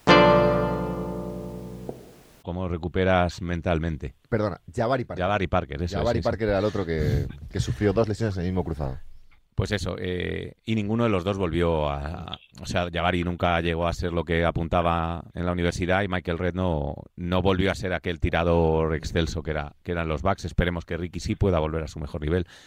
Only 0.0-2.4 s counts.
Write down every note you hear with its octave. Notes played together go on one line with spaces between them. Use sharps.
B1 D3 F3 D4 C5 D5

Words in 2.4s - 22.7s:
Cómo recuperas mentalmente. Perdona, Jabari Parker. Jabari Parker, eso. Jabari. Parker era el otro que, que sufrió dos lesiones en el mismo cruzado. Pues eso, eh, y ninguno de los dos volvió a, O sea, Jabari nunca llegó a ser lo que apuntaba en la universidad y Michael Red no, no volvió a ser aquel tirador excelso que, era, que eran los Bucks. Esperemos que Ricky sí pueda volver a su mejor nivel.